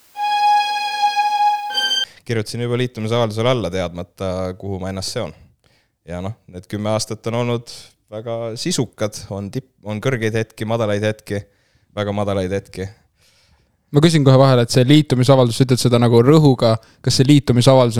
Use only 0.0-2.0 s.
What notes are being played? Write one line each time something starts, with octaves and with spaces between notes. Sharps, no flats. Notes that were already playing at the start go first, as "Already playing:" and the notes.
G#5
G6